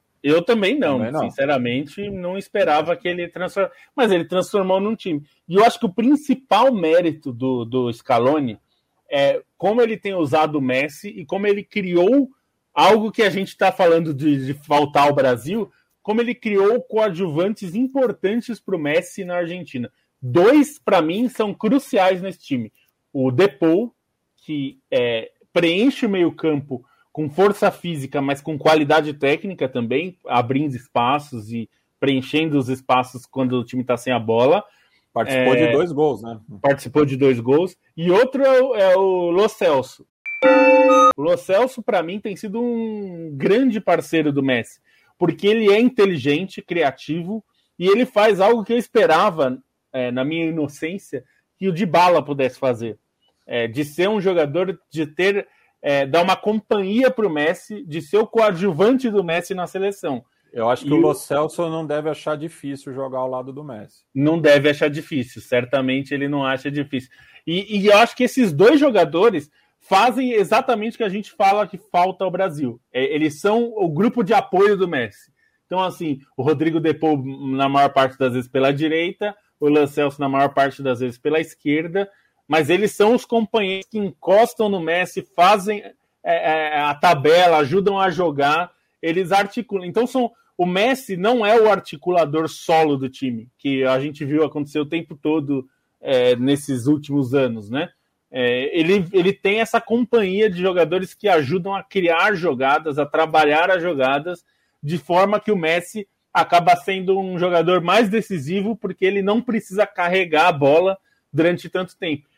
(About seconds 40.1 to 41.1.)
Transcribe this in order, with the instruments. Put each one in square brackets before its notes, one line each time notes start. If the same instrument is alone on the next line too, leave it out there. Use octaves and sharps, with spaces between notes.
[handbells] D7
[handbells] C#4 D4 C5 [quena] A5
[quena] D#6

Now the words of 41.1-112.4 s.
O Lo Celso, para mim, tem sido um grande parceiro do Messi, porque ele é inteligente, criativo, e ele faz algo que eu esperava, é, na minha inocência, que o Dybala pudesse fazer é, de ser um jogador, de ter, é, dar uma companhia para o Messi, de ser o coadjuvante do Messi na seleção. Eu acho que e o Lo Celso não deve achar difícil jogar ao lado do Messi. Não deve achar difícil, certamente ele não acha difícil. E, e eu acho que esses dois jogadores fazem exatamente o que a gente fala que falta ao Brasil. É, eles são o grupo de apoio do Messi. Então, assim, o Rodrigo Depou, na maior parte das vezes, pela direita, o Lan Celso, na maior parte das vezes, pela esquerda, mas eles são os companheiros que encostam no Messi, fazem é, é, a tabela, ajudam a jogar, eles articulam. Então são o Messi não é o articulador solo do time, que a gente viu acontecer o tempo todo é, nesses últimos anos, né? É, ele, ele tem essa companhia de jogadores que ajudam a criar jogadas, a trabalhar as jogadas, de forma que o Messi acaba sendo um jogador mais decisivo, porque ele não precisa carregar a bola durante tanto tempo.